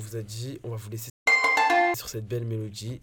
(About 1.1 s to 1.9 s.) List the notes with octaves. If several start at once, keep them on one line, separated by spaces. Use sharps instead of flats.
C6
C6
A5
F4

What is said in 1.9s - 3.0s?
sur cette belle mélodie.